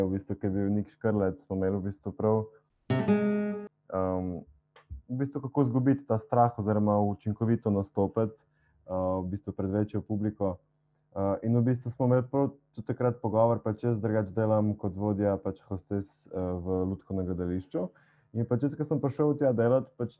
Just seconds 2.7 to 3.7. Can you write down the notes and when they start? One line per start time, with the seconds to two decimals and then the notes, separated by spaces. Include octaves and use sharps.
2.90 C3
2.99 A3
3.08 G#3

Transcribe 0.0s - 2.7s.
v bistvu, ki je bil nek škrlec, smo imeli v bistvu prav,